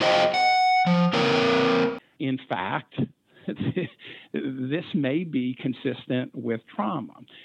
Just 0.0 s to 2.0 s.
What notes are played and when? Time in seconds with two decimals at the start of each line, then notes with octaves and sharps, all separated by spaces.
0.01 F4 G#4 C5 D#5 F5 G5
0.34 F#5
0.87 F3
1.13 A#3 C4 A#4 C#5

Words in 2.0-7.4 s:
in fact, this may be consistent with trauma.